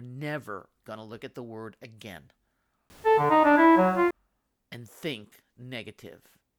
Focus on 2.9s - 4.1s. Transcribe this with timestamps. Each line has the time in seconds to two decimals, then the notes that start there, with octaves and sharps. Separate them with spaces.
3.06 A4
3.18 D3
3.30 D#4
3.44 D4
3.58 E4
3.77 F#3
3.97 F4